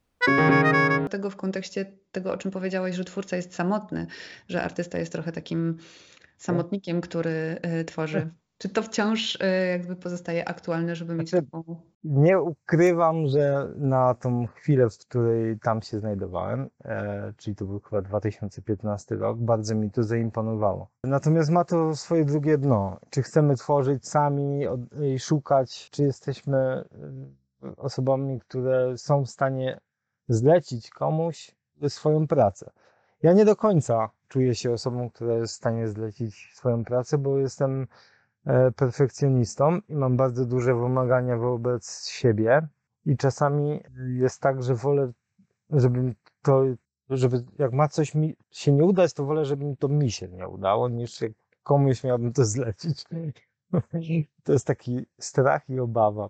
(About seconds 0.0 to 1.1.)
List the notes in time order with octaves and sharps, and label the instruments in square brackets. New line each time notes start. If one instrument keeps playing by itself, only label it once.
[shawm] B4
[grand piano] C#3 [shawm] C#5
[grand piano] D#3
[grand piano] C#3 [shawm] C#5
[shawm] D#5
C#5
C#5